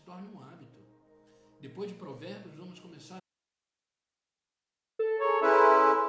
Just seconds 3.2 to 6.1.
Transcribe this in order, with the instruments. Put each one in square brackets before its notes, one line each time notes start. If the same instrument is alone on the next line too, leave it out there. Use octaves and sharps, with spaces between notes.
[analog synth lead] A4
[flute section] G#4 A#4 A#5 [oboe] C#5
[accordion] C#4 E4 B4 [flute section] G#4 A#5 C6 [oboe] E5